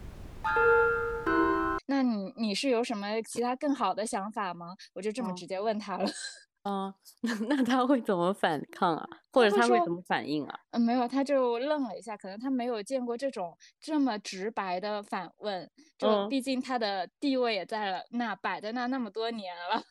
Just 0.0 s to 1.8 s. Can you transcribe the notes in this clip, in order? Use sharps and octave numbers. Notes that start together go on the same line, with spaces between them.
A5 D#6 F6 G6 G#6
A#4
E4 G4 C6 E6 F#6 G6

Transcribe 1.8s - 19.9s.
那你你是有什么其他更好的想法吗？我就这么嗯直接问他了。嗯，那他会怎么反抗啊？或者他会怎么反应啊？嗯，没有，他就愣了一下，可能他没有见过这种这么直白的反问，就嗯毕竟他的地位也在了那，摆在那那么多年了。